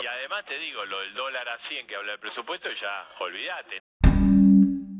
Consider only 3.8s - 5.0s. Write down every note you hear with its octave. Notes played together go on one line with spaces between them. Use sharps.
G3 C#4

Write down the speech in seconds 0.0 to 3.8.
Y además te digo, lo del dólar a 100 que habla del presupuesto, ya olvídate,